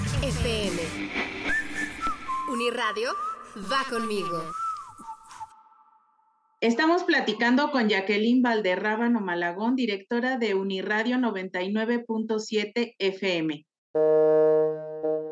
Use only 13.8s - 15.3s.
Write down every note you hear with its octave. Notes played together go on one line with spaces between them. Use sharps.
D#3
D#3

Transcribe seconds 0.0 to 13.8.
FM. Uniradio va conmigo. Estamos platicando con Jacqueline Valderrábano Malagón, directora de Uniradio 99.7 FM.